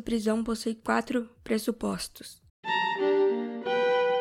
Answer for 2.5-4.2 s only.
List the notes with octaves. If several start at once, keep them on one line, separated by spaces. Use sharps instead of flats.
A5 A#5
D4 G4
A#3
B4 G5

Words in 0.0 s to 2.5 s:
prisão possui quatro pressupostos.